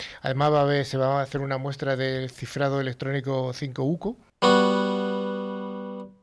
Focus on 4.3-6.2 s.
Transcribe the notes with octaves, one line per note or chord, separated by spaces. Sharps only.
G3 B3 F#4